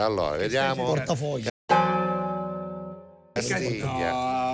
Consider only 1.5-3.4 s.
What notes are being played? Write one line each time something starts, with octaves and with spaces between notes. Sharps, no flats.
E2 F#3 C5 D5 G#5